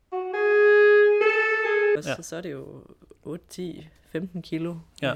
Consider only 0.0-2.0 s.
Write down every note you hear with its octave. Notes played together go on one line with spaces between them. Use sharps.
F#4
G#4
A4
G#4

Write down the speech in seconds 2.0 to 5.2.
Også, ja. Så, så er det jo 8, 10, 15 kilo, ja.